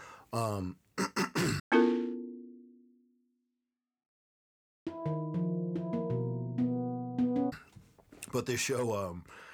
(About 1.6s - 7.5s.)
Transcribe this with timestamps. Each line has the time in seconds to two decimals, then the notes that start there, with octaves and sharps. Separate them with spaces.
1.72 B3 C#4 E4 F4 A4 A#4
4.87 E4
5.06 D#3
5.34 F3
5.76 E4
5.93 A#3
6.10 B2
6.58 B3
7.18 B3
7.36 C#4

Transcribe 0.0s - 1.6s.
Um,